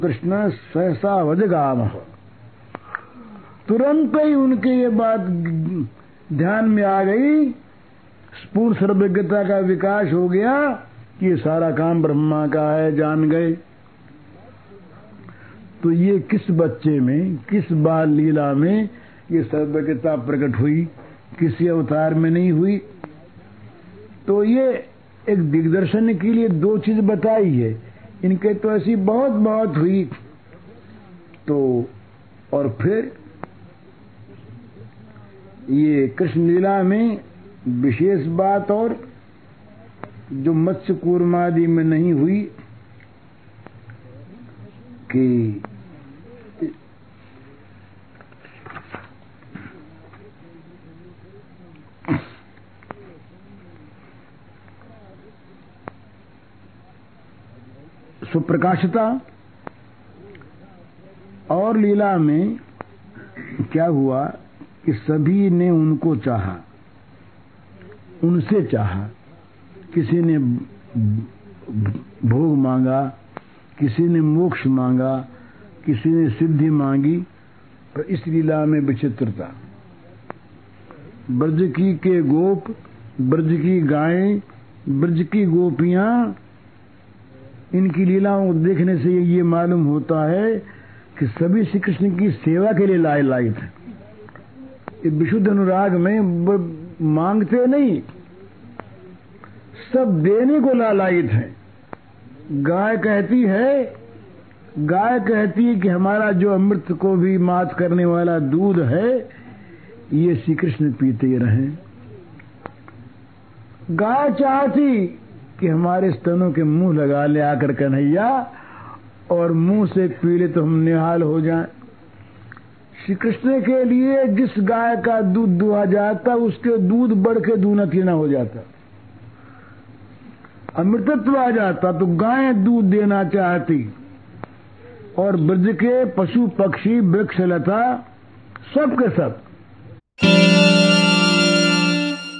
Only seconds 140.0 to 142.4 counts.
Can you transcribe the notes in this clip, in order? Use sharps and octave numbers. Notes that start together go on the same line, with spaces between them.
F3 G3 D4 F6 F7